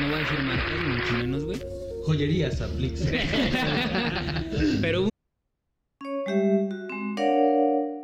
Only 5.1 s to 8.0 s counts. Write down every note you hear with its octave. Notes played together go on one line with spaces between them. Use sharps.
C#4 C#5
G3 G#3 G4 E5
F#4
G#3 C4
D4 A#4 C#5 D5 F5 F#5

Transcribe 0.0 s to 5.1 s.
no voy a decir marcas, ni mucho menos, güey. Joyerías Aplix. Pero hubo